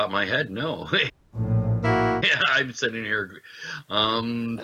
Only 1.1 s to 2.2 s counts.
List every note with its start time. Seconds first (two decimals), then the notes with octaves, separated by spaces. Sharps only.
1.35 A#1 A2
1.84 A#3 E4 F#4